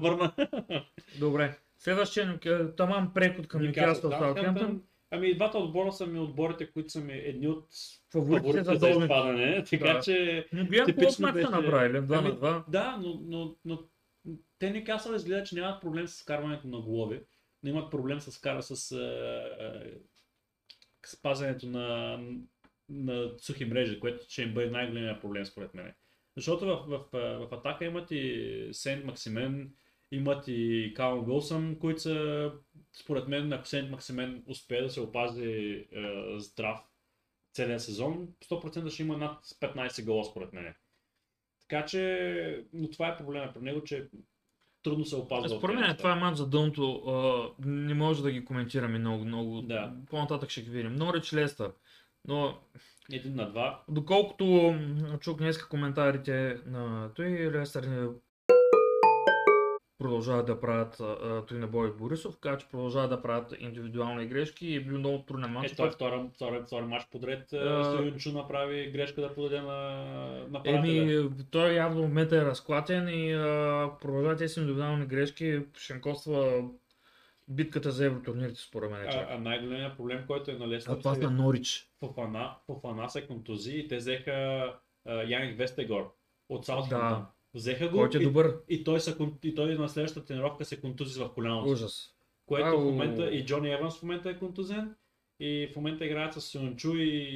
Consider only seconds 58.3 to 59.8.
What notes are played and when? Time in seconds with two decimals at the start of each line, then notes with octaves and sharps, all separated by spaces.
58.49 B4
58.73 A4
59.03 A5
59.27 C#5
59.47 G#4